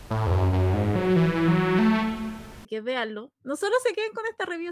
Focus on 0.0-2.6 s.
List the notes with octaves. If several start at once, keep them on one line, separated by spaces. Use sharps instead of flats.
A2
E2
F#2
F#2
G#2
F#3
E3
F#3
A3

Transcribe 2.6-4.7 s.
que véanlo. No solo se queden con esta review,